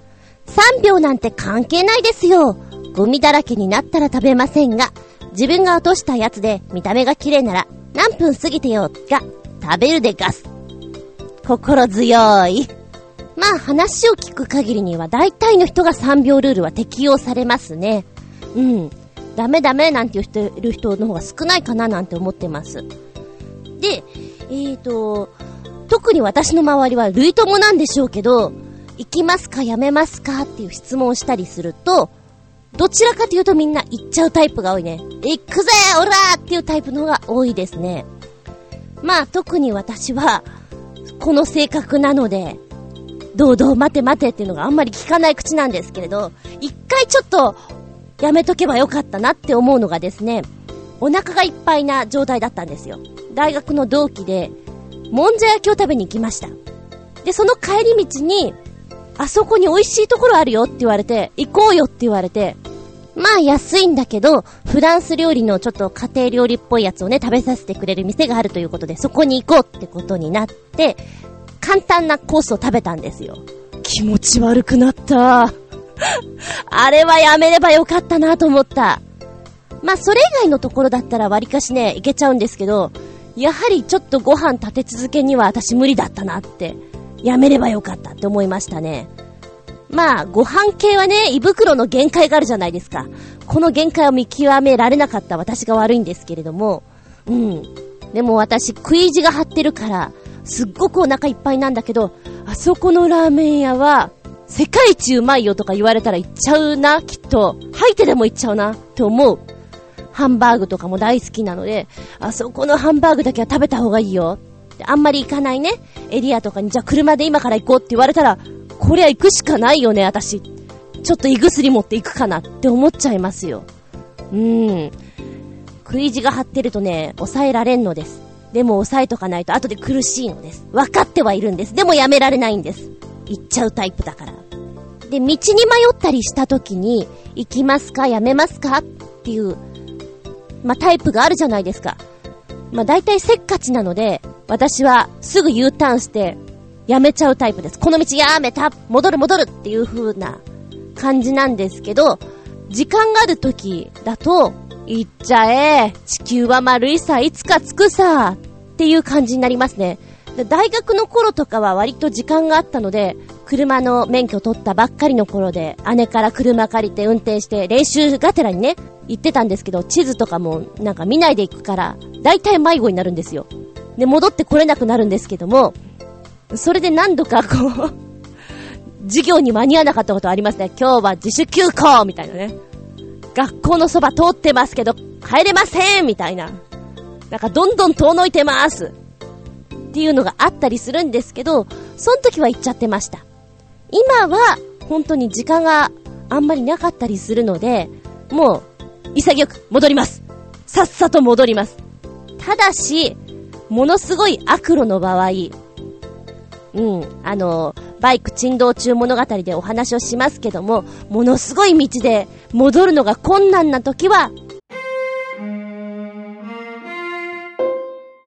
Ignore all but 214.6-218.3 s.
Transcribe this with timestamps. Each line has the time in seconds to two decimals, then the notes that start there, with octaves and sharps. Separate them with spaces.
214.71 C5
215.37 G#3
216.45 A#3
216.85 F4
217.59 C5